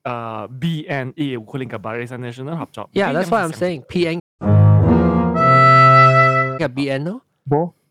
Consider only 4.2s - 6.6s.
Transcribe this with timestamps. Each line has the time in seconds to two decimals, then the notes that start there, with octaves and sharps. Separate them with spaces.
4.42 G#2 D#3
4.81 E2 F3 A#3
5.36 C3 E5